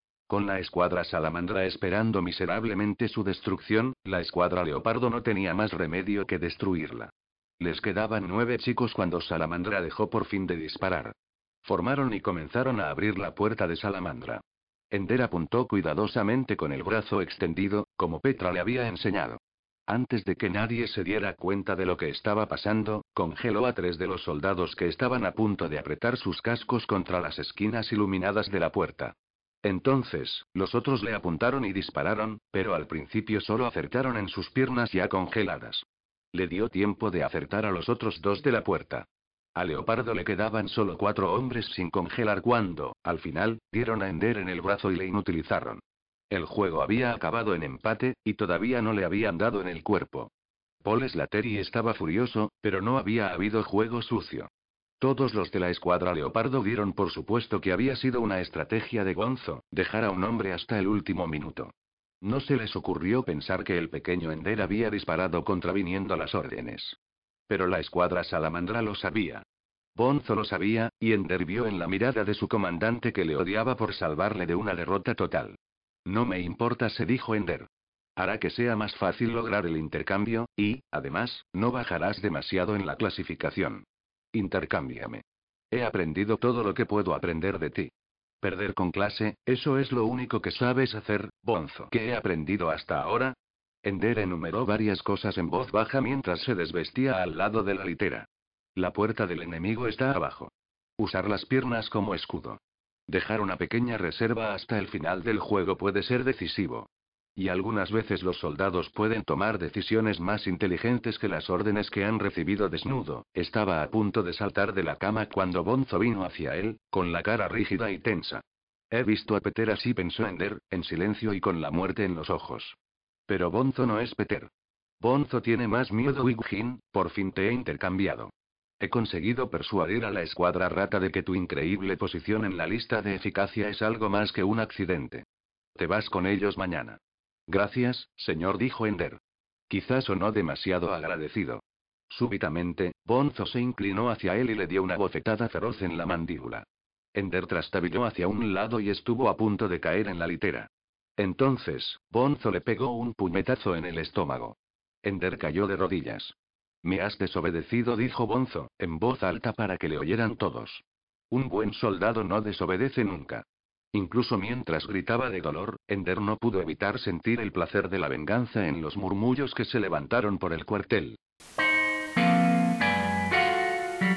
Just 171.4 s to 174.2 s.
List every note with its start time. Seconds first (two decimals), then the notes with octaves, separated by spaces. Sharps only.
171.58 D#4 C5
172.16 F3 A#3 C4 A4 B4 F5
172.80 F#2 G#3 B4 D5 G#5
173.31 F4 F#4 A4 D#5 F5 F#5
174.01 F#3 G3